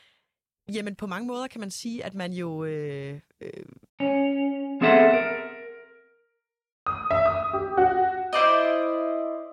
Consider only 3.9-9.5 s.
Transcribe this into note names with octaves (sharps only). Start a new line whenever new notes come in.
C#4
B3 C4 G#4 A4 E5 F#5
A#4
D#6
E5
D#6
G4
F#4
E4 C5 D5 D#5